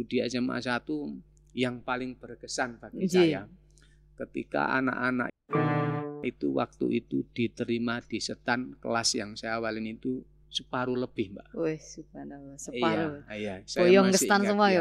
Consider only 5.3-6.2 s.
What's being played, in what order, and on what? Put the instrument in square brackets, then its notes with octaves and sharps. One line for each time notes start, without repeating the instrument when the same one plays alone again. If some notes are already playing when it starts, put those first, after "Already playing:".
[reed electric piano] B2 D#3 D6 [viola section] D3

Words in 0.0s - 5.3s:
di SMA 1 yang paling berkesan bagi Ji. saya ketika anak-anak